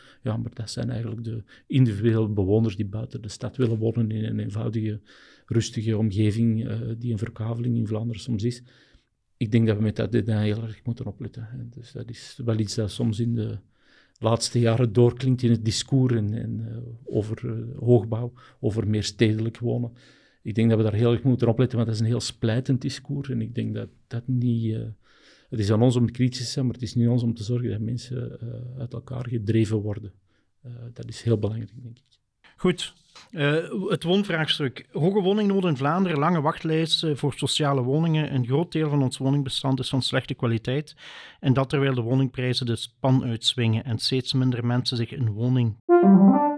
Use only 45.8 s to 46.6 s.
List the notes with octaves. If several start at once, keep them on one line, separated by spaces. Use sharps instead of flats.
F4
G3
F3
G3
C4
D4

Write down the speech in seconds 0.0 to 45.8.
ja, maar dat zijn eigenlijk de individuele bewoners die buiten de stad willen wonen in een eenvoudige, rustige omgeving die een verkaveling in Vlaanderen soms is ik denk dat we met dat detail heel erg moeten opletten. Dus dat is wel iets dat soms in de laatste jaren doorklinkt in het discours en, uh, over uh, hoogbouw, over meer stedelijk wonen. Ik denk dat we daar heel erg moeten opletten, want dat is een heel splijtend discours. En ik denk dat dat niet... Uh, het is aan ons om kritisch te zijn, maar het is niet aan ons om te zorgen dat mensen uit elkaar gedreven worden. dat is heel belangrijk, denk ik. Goed, uh, het woonvraagstuk. Hoge woningnood in Vlaanderen, lange wachtlijsten voor sociale woningen. Een groot deel van ons woningbestand is van slechte kwaliteit. En dat terwijl de woningprijzen de span uitswingen en steeds minder mensen zich een woning